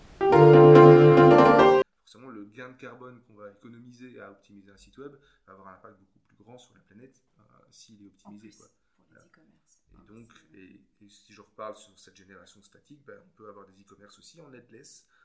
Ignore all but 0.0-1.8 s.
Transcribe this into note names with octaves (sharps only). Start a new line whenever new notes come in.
G4
D3 F4 A#4
C4 F4
C4 F4
C4 F4
A#3 D4
C4
A#3 D4
G4 C5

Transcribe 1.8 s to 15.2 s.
forcément, le gain de carbone qu'on va économiser à optimiser un site web va avoir un impact beaucoup plus grand sur la planète euh, s'il est En optimisé. plus, quoi. pour les Voilà. e-commerce. Et donc, et si je reparle sur cette génération statique, ben, on peut avoir des e-commerce aussi en headless,